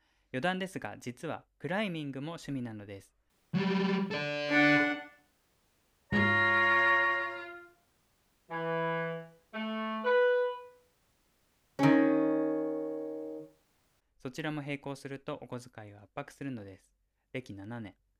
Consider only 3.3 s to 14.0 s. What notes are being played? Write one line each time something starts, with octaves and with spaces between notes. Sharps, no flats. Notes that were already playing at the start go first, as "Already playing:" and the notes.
F#3 G3
A4 D5
D4 F#5
G#2 F4 C#5 A#5
E3
A3
B4
D#3 C#4